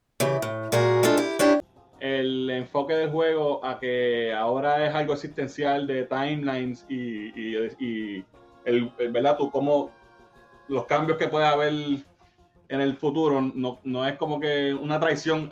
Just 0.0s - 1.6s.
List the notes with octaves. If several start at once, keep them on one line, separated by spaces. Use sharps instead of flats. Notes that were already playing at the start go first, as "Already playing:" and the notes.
C#3 E3 G4
A2
A#2 G#3 F#4 G#4 A#4
G#3 A3 D4 F4 A4
E4 G4
C#4 D4 E4 G4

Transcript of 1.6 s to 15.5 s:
el enfoque del juego a que ahora es algo existencial de timelines y, y, el, ¿verdad? Tú como los cambios que puede haber en el futuro no, no, es como que una traición